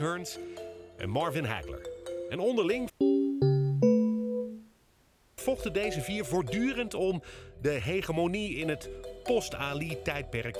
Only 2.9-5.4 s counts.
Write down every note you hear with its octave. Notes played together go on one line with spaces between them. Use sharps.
C#4 G4
C#3 G4
A3 B4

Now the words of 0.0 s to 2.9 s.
Hearns en Marvin Hagler. En onderling